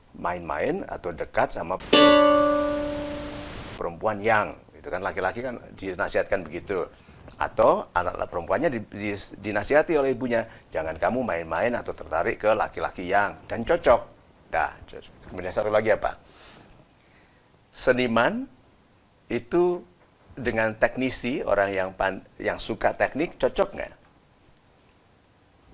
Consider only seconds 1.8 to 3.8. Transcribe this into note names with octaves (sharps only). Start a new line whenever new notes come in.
D4 C#5 B5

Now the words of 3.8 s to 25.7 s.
perempuan yang. Itu kan laki-laki kan dinasihatkan begitu atau anak perempuannya di, di, dinasihati oleh ibunya jangan kamu main-main atau tertarik ke laki-laki yang dan cocok dah kemudian satu lagi apa seniman itu dengan teknisi orang yang pan, yang suka teknik cocok nggak?